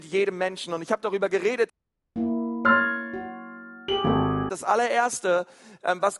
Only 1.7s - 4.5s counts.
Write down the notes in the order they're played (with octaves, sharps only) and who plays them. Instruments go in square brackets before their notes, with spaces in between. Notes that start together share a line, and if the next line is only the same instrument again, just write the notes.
[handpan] A#3 E4
[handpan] C#5 [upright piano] C6 F6 A6
[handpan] F#4
[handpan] G4 G#4 [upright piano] F#7
[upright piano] G#1 [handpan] G#4 A4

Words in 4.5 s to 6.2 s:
das allererste, ähm, was